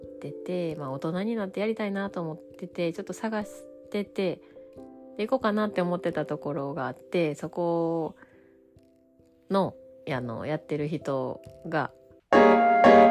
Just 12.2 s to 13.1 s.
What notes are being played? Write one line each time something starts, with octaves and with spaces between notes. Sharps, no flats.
G3 A#3 D#4 G#4 C#5 F5
G3 A#3 D#4 G#4 C#5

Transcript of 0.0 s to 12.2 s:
てて、まあ大人になってやりたいなと思ってて、ちょっと探してて、で、行こうかなって思ってたところがあって、そこの、あの、やってる人が、